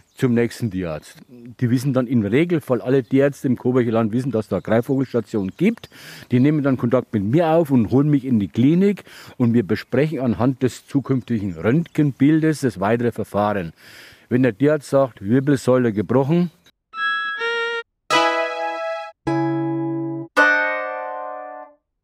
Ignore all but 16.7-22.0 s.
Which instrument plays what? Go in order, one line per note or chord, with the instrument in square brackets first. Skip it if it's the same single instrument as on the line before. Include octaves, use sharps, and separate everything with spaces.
[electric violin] E6 G#6
A#4
[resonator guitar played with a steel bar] E4 B4 D#5 [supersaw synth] E5 G#5
[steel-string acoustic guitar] C#3 E4 G#5
[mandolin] D4 C5 D#5 F#5